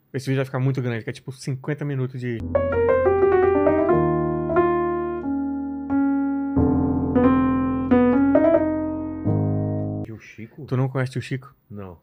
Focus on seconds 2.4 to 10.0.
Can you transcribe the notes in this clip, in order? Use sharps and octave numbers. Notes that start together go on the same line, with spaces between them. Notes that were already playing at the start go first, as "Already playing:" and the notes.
Already playing: F1 E2
C#5
A#4
C5
G4
G4
F#4
G4
D4
D#4
E4
D#2 D#3 F4
E4
F4
C#4
C#4
F1 F2 D3
B3
C4
B3
C#4
D#4
E4
D#4
G#1 G#2 D#3